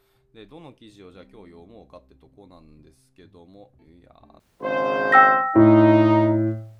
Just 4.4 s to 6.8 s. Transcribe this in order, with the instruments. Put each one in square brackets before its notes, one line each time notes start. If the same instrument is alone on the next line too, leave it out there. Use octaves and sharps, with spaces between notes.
[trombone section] G#1 C#3 C5
[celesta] G5 E6 A#6
[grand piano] A2 [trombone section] D#4